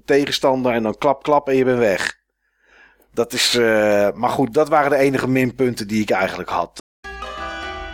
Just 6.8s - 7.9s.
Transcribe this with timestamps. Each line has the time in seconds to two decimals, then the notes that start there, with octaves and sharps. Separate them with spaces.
7.04 A#1 G4 G#6
7.22 C5 D5 D#5 D#6 F#7
7.37 C#2 E4 G5 D6 F#6
7.62 D2 E4 F#4
7.76 F1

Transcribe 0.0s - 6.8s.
tegenstander en dan klap klap en je bent weg. Dat is, eh, maar goed, dat waren de enige minpunten die ik eigenlijk had.